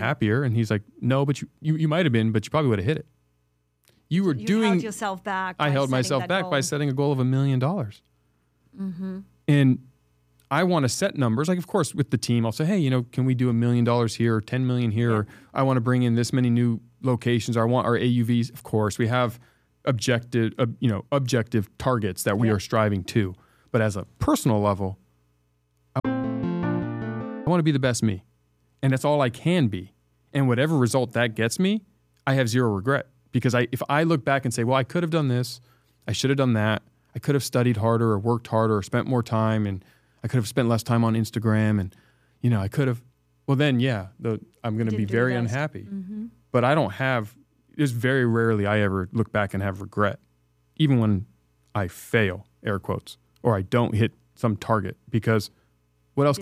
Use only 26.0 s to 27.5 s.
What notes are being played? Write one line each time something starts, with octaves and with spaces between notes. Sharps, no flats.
A#2 C4
A3
F3
A#2 D4
A#2
A3
C4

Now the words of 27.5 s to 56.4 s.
want to be the best me. And that's all I can be. And whatever result that gets me, I have zero regret. Because I, if I look back and say, well, I could have done this, I should have done that, I could have studied harder or worked harder or spent more time, and I could have spent less time on Instagram, and you know, I could have. Well, then, yeah, the, I'm going to be very unhappy. Mm-hmm. But I don't have it's very rarely I ever look back and have regret, even when I fail, air quotes, or I don't hit some target because what else Did